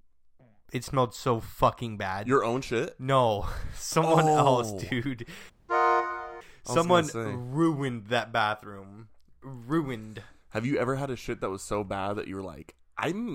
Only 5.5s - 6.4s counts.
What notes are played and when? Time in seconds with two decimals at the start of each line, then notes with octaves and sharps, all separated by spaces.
5.70 F4 A#4 D#5 F#5